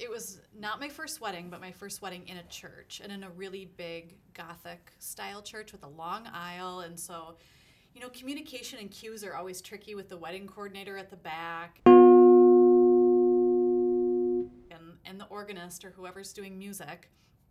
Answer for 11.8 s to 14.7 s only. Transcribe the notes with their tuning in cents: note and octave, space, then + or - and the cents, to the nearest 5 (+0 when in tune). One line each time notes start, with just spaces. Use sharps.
B3 +5 F4 +45